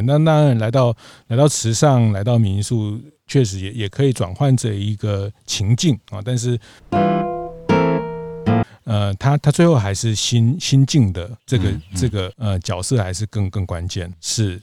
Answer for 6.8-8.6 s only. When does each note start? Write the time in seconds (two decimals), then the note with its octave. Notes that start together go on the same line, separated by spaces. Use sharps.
6.92 E3 G3 D4 F4
7.69 E3 A3 C4 A#4
8.46 A2 F3 A#3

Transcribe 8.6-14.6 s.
呃，他他最后还是心心境的这个这个呃角色还是更更关键，是。